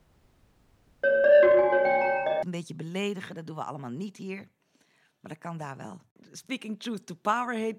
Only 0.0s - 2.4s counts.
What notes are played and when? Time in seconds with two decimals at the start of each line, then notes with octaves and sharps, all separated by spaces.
1.04 C#5
1.24 D5
1.43 F#4
1.59 G#5
1.72 C#5
1.85 G5
2.01 A#5
2.26 D#5